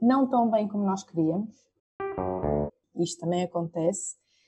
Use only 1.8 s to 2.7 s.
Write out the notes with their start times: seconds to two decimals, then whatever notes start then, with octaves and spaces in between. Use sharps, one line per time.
2.00 G4
2.18 F#2
2.43 D2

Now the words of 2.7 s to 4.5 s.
isto também acontece,